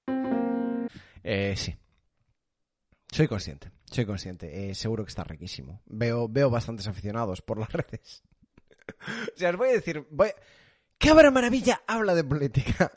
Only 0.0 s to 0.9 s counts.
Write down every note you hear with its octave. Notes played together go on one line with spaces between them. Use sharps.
C4
C4
A#3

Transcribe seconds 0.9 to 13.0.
Eh, sí. Soy consciente, soy consciente. Eh, seguro que está riquísimo. Veo, veo bastantes aficionados por las redes. o sea, os voy a decir, voy... Cabra Maravilla habla de política.